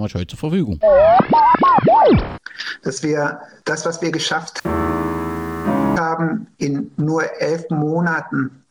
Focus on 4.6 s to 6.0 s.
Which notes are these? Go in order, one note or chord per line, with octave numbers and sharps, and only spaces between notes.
E2 D#3 A3 E4
C#2 C#3 E3 G#3 D#4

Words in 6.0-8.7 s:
haben, in nur elf Monaten